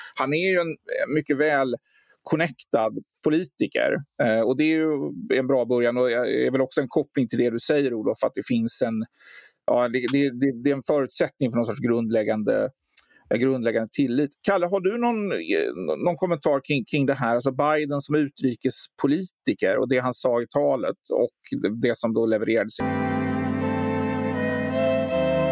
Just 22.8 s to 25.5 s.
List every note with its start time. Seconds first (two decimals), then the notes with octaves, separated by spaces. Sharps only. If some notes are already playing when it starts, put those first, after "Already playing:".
Already playing: G2 D#3 A3 C4 G4 B4
23.59 A4 C5
24.34 B4 D#5
24.72 C5 E5
25.09 D#2 D#3 F#3 C4 D#4 C5 E5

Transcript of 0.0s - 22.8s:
han är ju en eh, mycket väl connectad politiker. Eh, och det är ju en bra början och är väl också en koppling till det du säger Olof, att det finns en ja, det, det, det, är en förutsättning för någon sorts grundläggande, eh, grundläggande tillit. Kalle, har du någon, eh, någon kommentar kring, kring det här? Alltså Biden som utrikespolitiker och det han sa i talet och det som då levererades